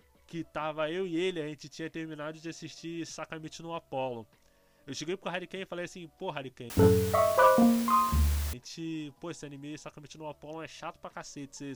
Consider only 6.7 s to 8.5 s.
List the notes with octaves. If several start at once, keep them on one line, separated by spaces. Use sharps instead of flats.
F#2 A2 A4 F#6
D#5 E5 C#6 B6
C5 D#5 B5 D6 F#6
A#3
C6 D#6
D2